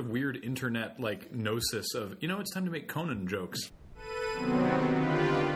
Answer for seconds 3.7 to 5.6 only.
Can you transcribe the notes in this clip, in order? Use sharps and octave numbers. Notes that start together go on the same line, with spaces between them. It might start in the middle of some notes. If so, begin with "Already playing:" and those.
A4 B4 D#7
C3 D#3 F#3 B3 C4
D3 D#3 F4 G4 B4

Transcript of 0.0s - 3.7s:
of weird internet like gnosis of you know it's time to make Conan jokes.